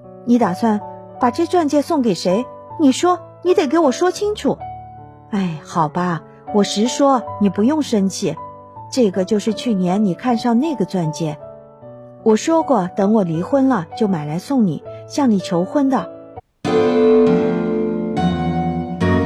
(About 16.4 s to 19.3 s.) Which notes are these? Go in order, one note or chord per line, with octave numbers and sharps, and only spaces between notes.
B3 D4 F4 A4 C5 G5
D2 F3 D4
E2 F3 F#5
F#2 A#3 F#4 D#5